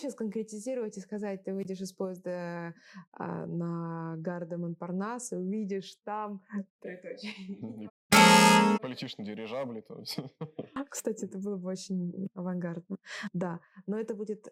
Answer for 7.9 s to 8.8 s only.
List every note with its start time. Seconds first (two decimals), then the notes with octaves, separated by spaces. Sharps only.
8.12 F3 G#3 A#3 C#4 G#4 A4 A#5